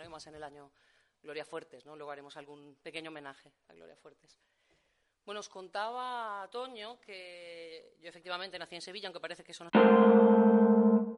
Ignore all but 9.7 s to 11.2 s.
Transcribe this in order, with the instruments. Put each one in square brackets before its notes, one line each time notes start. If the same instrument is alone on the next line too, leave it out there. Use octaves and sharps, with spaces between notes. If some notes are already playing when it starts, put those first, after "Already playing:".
[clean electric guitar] G#3 A3 A#4 C5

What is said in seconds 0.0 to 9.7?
y más en el año Gloria Fuertes. ¿no? Luego haremos algún pequeño homenaje a Gloria Fuertes. Bueno, os contaba Toño que yo efectivamente nací en Sevilla, aunque parece que eso no